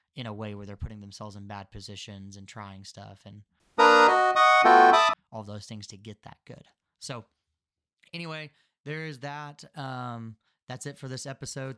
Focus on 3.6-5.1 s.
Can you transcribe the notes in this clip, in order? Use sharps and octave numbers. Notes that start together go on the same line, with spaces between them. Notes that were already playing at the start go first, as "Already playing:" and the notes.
A#3 D4 A#4 B4 A#5 D#6
F#4 D#5
D#5 F#5 C#6 D#6
A3 B3 F4 F#4 A4 G5
E5 A5 B5 D6 D#6